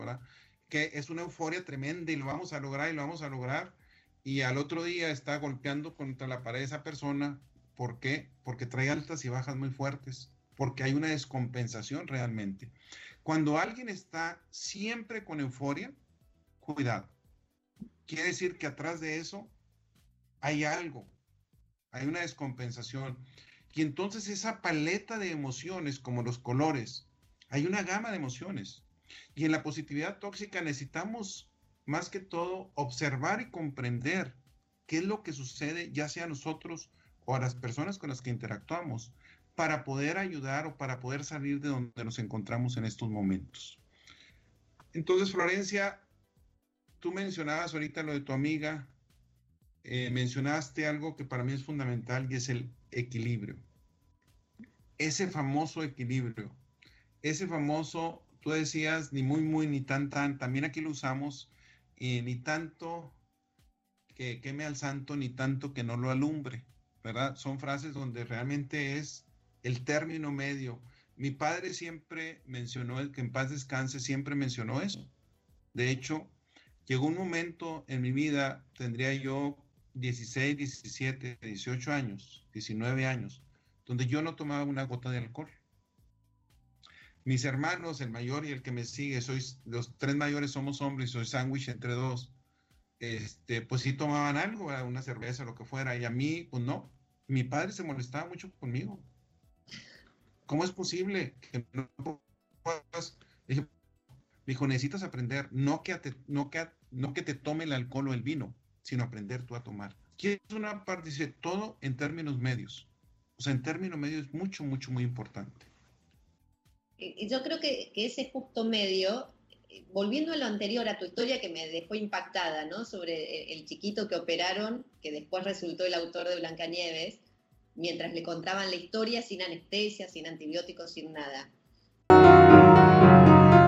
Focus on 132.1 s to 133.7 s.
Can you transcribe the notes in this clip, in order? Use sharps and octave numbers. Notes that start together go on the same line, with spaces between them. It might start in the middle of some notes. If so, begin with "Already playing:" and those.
Already playing: F#2 D#3 F#3 F#4
F4
G#2 D#3 F#3 F4
F#4
F#2 C#3 F#3 F4
D#4
F4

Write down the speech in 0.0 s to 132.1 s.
¿verdad? Que es una euforia tremenda y lo vamos a lograr y lo vamos a lograr. Y al otro día está golpeando contra la pared esa persona. ¿Por qué? Porque trae altas y bajas muy fuertes, porque hay una descompensación realmente. Cuando alguien está siempre con euforia, cuidado. Quiere decir que atrás de eso hay algo, hay una descompensación. Y entonces esa paleta de emociones, como los colores, hay una gama de emociones. Y en la positividad tóxica necesitamos más que todo observar y comprender qué es lo que sucede, ya sea a nosotros o a las personas con las que interactuamos, para poder ayudar o para poder salir de donde nos encontramos en estos momentos. Entonces, Florencia, tú mencionabas ahorita lo de tu amiga, eh, mencionaste algo que para mí es fundamental y es el equilibrio. Ese famoso equilibrio, ese famoso, tú decías, ni muy, muy, ni tan, tan, también aquí lo usamos, y ni tanto que queme al santo, ni tanto que no lo alumbre, ¿verdad? Son frases donde realmente es el término medio. Mi padre siempre mencionó, el que en paz descanse, siempre mencionó eso. De hecho, llegó un momento en mi vida, tendría yo 16, 17, 18 años, 19 años, donde yo no tomaba una gota de alcohol. Mis hermanos, el mayor y el que me sigue, sois, los tres mayores somos hombres, soy sándwich entre dos, este, pues sí tomaban algo, una cerveza, lo que fuera, y a mí, pues no. Mi padre se molestaba mucho conmigo. ¿Cómo es posible que no puedas? Dijo, necesitas aprender, no que, te, no, que, no que te tome el alcohol o el vino, sino aprender tú a tomar. es una parte, dice, todo en términos medios. O sea, en términos medios es mucho, mucho, muy importante. Yo creo que, ese justo medio, volviendo a lo anterior, a tu historia que me dejó impactada, ¿no? Sobre el chiquito que operaron, que después resultó el autor de Blancanieves, mientras le contaban la historia sin anestesia, sin antibióticos, sin nada.